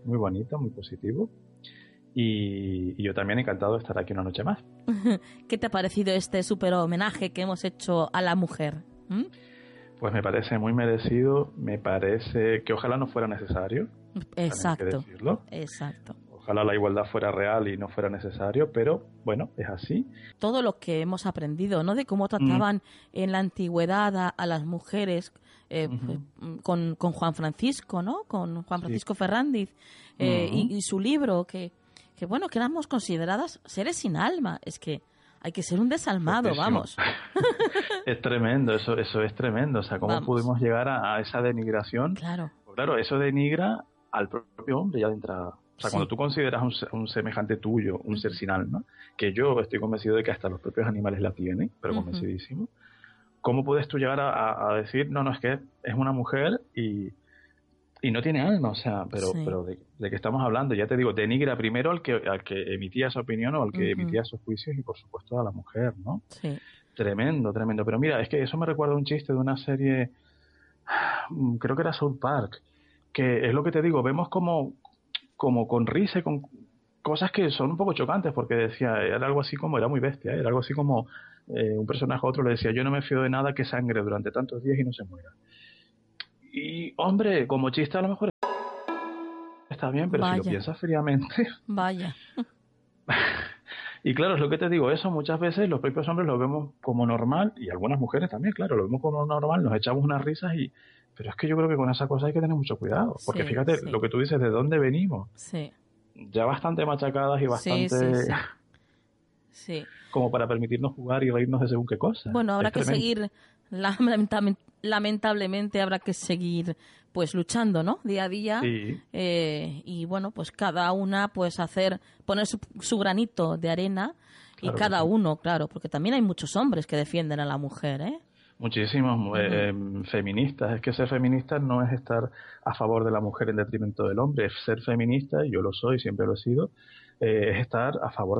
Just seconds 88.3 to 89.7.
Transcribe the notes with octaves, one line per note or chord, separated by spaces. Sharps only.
C#5 B5
E4